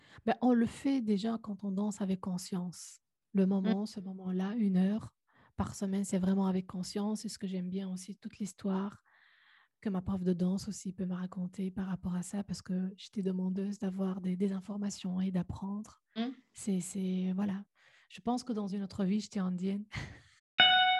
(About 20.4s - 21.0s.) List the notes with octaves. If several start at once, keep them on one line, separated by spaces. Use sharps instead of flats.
F#5